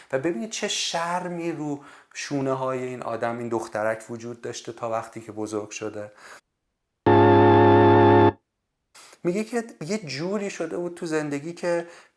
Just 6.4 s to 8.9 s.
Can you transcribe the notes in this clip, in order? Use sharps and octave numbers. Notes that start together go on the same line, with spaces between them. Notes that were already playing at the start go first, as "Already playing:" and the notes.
G#2 C#4 F4 G#4 A5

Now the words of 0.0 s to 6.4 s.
و ببینید چه شرمی رو شونه های این آدم این دخترک وجود داشته تا وقتی که بزرگ شده.